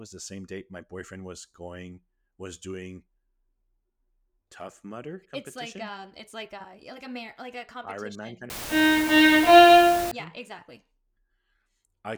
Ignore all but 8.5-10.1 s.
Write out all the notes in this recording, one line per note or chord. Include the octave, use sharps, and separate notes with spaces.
D#4
D#4
F4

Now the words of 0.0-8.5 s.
was the same date my boyfriend was going was doing Tough Mudder It's like um, it's like a like a mar- like a competition. Man kind